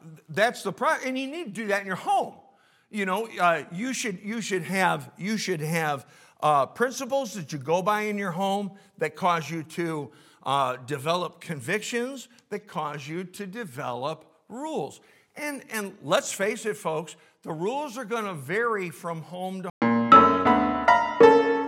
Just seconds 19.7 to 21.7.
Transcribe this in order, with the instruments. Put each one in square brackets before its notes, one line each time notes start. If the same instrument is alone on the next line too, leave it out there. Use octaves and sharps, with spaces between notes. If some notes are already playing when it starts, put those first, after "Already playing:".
[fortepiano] A#2
[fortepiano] F#2 A3 C#4 [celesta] E6
[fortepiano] D2 B3 B5
F5 A#5 B5
[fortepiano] C#4 A4 [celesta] A#4